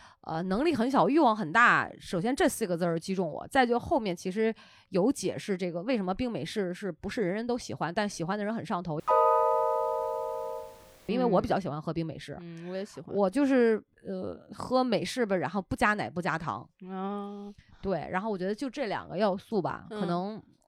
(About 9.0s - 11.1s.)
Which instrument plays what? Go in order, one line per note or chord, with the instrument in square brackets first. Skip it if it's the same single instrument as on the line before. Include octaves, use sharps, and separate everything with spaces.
[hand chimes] A#4 C5 D#5 A5 B5 D#6